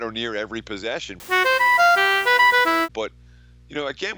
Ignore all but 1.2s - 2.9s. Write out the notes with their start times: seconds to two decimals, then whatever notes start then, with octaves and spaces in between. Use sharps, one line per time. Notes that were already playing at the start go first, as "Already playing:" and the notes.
1.31 F#4
1.45 C5
1.60 B5
1.78 F5
1.96 G4
2.26 B4
2.39 B5
2.53 B4
2.66 E4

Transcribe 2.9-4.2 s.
But you know, again,